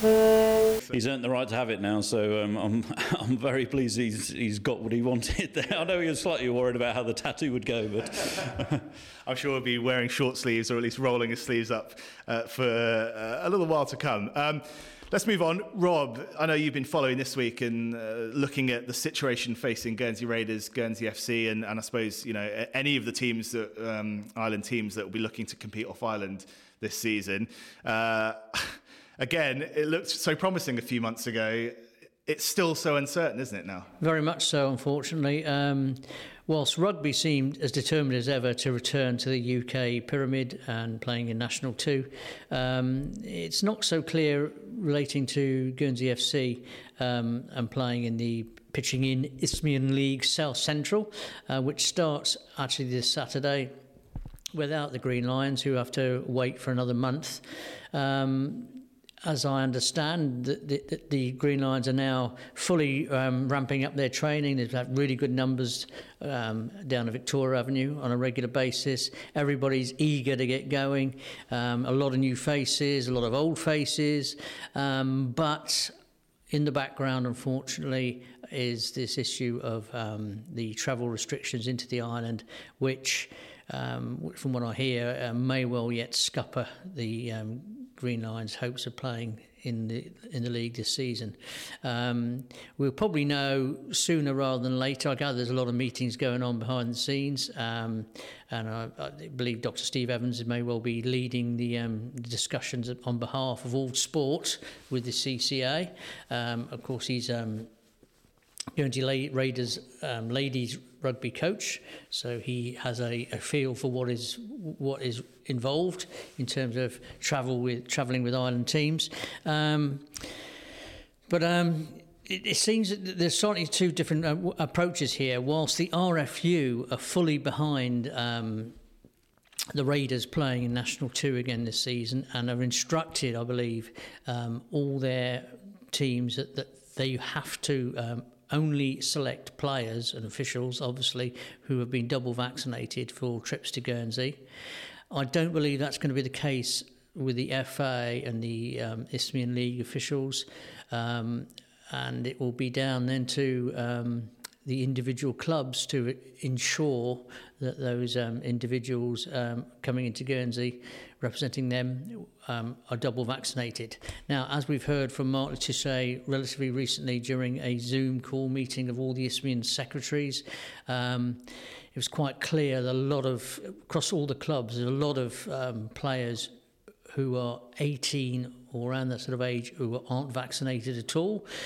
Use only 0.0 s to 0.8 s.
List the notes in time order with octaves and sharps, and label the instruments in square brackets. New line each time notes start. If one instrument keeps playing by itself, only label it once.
[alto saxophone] A3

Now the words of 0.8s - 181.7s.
So. He's earned the right to have it now, so um, I'm I'm very pleased he's he's got what he wanted there. I know he was slightly worried about how the tattoo would go, but I'm sure he'll be wearing short sleeves or at least rolling his sleeves up uh, for uh, a little while to come. Um, Let's move on. Rob, I know you've been following this week and uh, looking at the situation facing Guernsey Raiders, Guernsey FC, and, and I suppose you know any of the teams that um, island teams that will be looking to compete off island this season. Uh, again, it looked so promising a few months ago. It's still so uncertain, isn't it now? Very much so, unfortunately. Um, whilst rugby seemed as determined as ever to return to the UK pyramid and playing in National 2, um, it's not so clear relating to Guernsey FC um, and playing in the pitching in Isthmian League South Central, uh, which starts actually this Saturday without the Green Lions, who have to wait for another month. Um, as I understand, the, the, the, Green Lions are now fully um, ramping up their training. They've had really good numbers um, down at Victoria Avenue on a regular basis. Everybody's eager to get going. Um, a lot of new faces, a lot of old faces, um, but in the background, unfortunately, is this issue of um, the travel restrictions into the island, which, um, from what I hear, uh, may well yet scupper the Green Lions' hopes of playing in the in the league this season. Um, we'll probably know sooner rather than later. I gather there's a lot of meetings going on behind the scenes, um, and I, I, believe Dr. Steve Evans may well be leading the um, discussions on behalf of all sport with the CCA. Um, of course, he's Guernsey Raiders um, ladies rugby coach, so he has a, a, feel for what is what is involved in terms of travel with travelling with island teams. Um, but um, it, it, seems that there's slightly two different uh, approaches here. Whilst the RFU are fully behind. Um, the Raiders playing in National 2 again this season and are instructed, I believe, um, all their teams that, that they have to um, only select players and officials, obviously, who have been double vaccinated for trips to Guernsey. I don't believe that's going to be the case with the FA and the um, Isthmian League officials, um, and it will be down then to um, the individual clubs to ensure that those um, individuals um, coming into Guernsey, representing them, um, are double vaccinated. Now, as we've heard from Mark Le Tissier relatively recently during a Zoom call meeting of all the Isthmian secretaries, um, it was quite clear that a lot of, across all the clubs, a lot of um, players who are 18 or around that sort of age who aren't vaccinated at all.